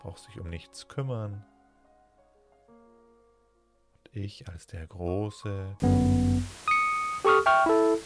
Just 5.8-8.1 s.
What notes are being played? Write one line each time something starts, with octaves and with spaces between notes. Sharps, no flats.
G1 F#2 B3
D#6 C#7
G4 A4 C#6 D#6 F6
E5 G5 C#6 F6
E4 A4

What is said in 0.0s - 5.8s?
brauchst dich um nichts kümmern. Und ich als der Große,